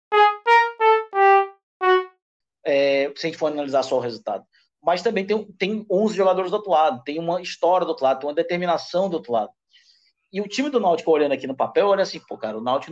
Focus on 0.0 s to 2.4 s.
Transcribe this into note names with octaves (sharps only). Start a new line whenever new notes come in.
G#4
A#4
A4
G4
F#4